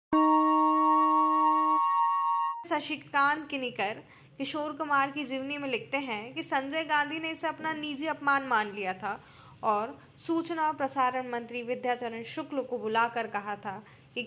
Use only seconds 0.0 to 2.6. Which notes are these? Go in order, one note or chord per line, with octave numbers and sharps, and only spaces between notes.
D#4 A#5 C#6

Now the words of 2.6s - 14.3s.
शशिकांत किनिकर, किशोर कुमार की जीवनी में लिखते हैं कि संजय गांधी ने इसे अपना निजी अपमान मान लिया था और सूचना और प्रसारण मंत्री विद्याचरण शुक्ल को बुलाकर कहा था कि